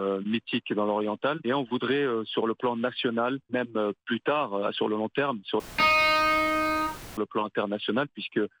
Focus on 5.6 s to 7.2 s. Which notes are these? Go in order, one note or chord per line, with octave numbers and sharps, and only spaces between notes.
D#4